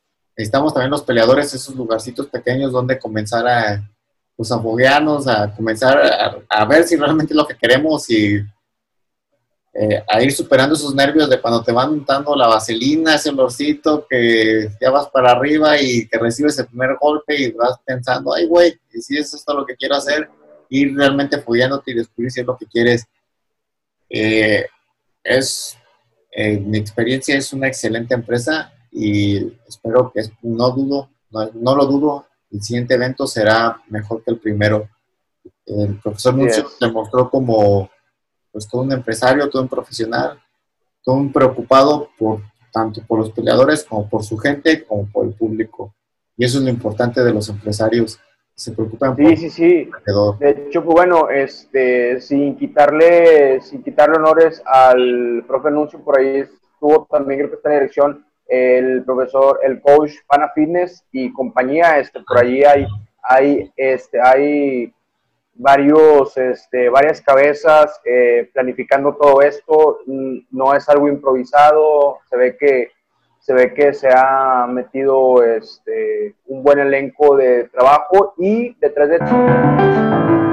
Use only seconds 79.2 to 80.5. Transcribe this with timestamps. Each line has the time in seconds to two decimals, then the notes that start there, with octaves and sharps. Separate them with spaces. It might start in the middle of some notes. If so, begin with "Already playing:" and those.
Already playing: D2
79.31 B3
79.47 D2
79.63 D3
79.79 G4
79.95 A3
80.12 A1
80.28 A2